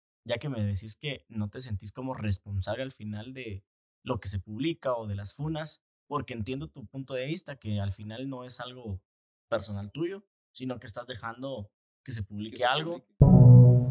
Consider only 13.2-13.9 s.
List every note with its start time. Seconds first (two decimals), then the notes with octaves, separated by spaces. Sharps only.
13.21 C#3
13.27 F#3
13.33 B2